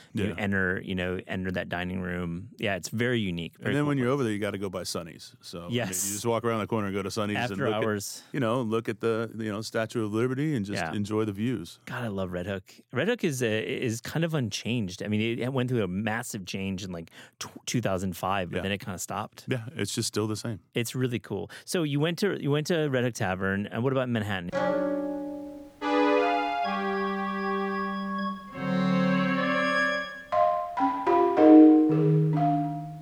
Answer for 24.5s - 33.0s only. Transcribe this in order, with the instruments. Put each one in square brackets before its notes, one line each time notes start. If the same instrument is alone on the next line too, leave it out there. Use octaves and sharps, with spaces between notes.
[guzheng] F#3 C#4 D4
[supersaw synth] D4 G#4 B4
[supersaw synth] F5 [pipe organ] G#5
[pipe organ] G3 C#6 G#6 [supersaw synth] G4
[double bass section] D3 F#3 [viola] C4 C#5 [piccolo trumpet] C5
[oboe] D5 [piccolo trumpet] G#6
[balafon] D#5 F5 C6
C#4 G5 B5
F4 G4 F5 B5
D#4 G#4 A#4 D#5 F#5
D#3 G#4
D4 F5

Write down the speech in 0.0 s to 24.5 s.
You yeah. enter, you know, enter that dining room. Yeah, it's very unique. Very and then cool when place. you're over there, you got to go by Sonny's. So yes, I mean, you just walk around the corner and go to Sonny's after and look hours. At, you know, look at the you know Statue of Liberty and just yeah. enjoy the views. God, I love Red Hook. Red Hook is a, is kind of unchanged. I mean, it went through a massive change in like t- 2005, but yeah. then it kind of stopped. Yeah, it's just still the same. It's really cool. So you went to you went to Red Hook Tavern, and what about Manhattan?